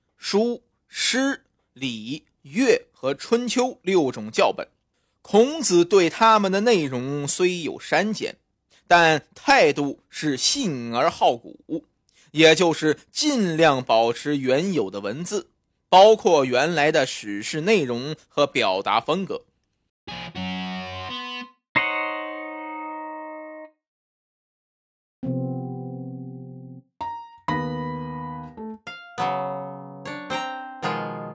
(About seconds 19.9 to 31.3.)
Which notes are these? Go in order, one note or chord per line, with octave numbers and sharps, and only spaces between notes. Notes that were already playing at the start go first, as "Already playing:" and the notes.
F3 G#4
F#3 C#4 F#4
C6
B3
D#4 C5 C#5 D#5 F#5
C3 F3 B3 C4
A#5
D#2 B3 B5 A#6
A3
F5
C#3 F#3 B3
D4 C#5
C4 C5 G5 A#5
B2 D#3 F3 G#3 F4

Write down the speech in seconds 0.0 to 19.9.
书、诗、礼、乐和春秋六种教本。孔子对他们的内容虽有删减，但态度是信而好古，也就是尽量保持原有的文字，包括原来的史事内容和表达风格。